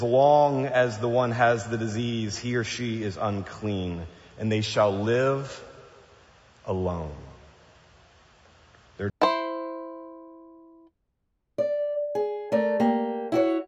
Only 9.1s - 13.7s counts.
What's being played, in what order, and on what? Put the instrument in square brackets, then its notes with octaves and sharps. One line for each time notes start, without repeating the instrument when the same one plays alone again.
[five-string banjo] E4 C5
[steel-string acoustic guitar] D5
G#4
A3 A#4 D5
A#3 G4
E4 F#4 C#5